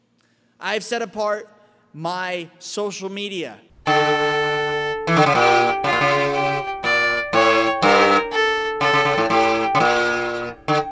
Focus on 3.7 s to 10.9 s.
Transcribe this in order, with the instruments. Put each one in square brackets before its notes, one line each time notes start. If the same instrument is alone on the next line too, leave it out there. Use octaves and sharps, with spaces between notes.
[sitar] D3 [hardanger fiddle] A4
[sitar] E3
D3
C#3
[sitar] A#2 [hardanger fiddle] G4
[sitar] C#3 [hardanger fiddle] F4
[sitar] A#2
C#3
[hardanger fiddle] G4
[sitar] A#2 [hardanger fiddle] D5
[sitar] A2 [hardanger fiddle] C#5
[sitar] G2 [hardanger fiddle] A#4
[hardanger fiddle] A4
[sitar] C#3 [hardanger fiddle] A4
[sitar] C#3
C#3
A2
[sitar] A2 [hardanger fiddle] G4
[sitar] C#3
A#2
D3